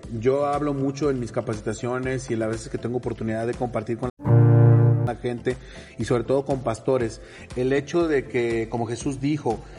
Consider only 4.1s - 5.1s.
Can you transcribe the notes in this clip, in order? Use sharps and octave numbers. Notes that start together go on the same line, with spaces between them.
A#2 D3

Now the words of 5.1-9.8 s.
la gente y sobre todo con pastores, el hecho de que, como Jesús dijo,